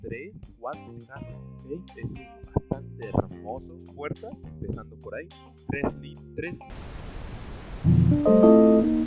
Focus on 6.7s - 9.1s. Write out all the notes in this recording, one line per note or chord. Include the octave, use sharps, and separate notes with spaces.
F2 B2 D3 E3 F3
D4
G3 A3 A4 C5 D#5
A3 C4 E4 F4 A4 D#5
A#3 D#4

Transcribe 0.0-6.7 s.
tres, cuatro carros Ok. es bastante hermosos, puertas, empezando por ahí, tres lin, tres